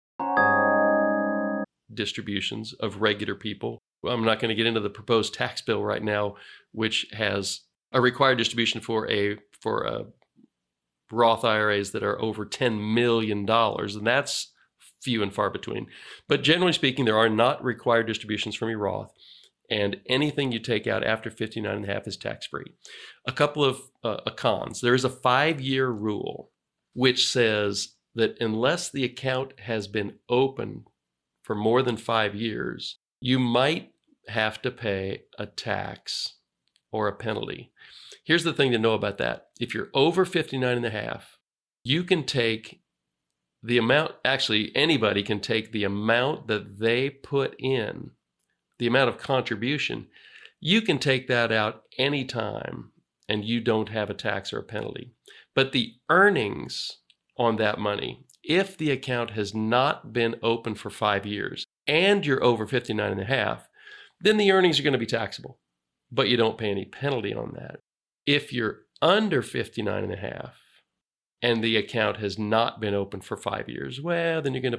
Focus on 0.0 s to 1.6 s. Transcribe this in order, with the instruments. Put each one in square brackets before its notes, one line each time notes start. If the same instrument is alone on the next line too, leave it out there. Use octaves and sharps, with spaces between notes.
[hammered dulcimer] C#4 C5 F#5 [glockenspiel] A#5
[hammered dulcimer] G#2 G3 D#4 [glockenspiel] D#6 G#6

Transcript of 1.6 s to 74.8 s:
distributions of regular people. I'm not going to get into the proposed tax bill right now, which has a required distribution for a for a Roth IRAs that are over $10 million. And that's few and far between. But generally speaking, there are not required distributions from your Roth, and anything you take out after 59 and a half is tax free. A couple of uh, cons. There is a five year rule which says that unless the account has been open for more than five years, you might have to pay a tax or a penalty. Here's the thing to know about that. If you're over 59 and a half, you can take the amount actually anybody can take the amount that they put in the amount of contribution. You can take that out anytime and you don't have a tax or a penalty. But the earnings on that money if the account has not been open for five years and you're over 59 and a half then the earnings are going to be taxable but you don't pay any penalty on that. If you're under 59 and a half and the account has not been open for five years, well, then you're going to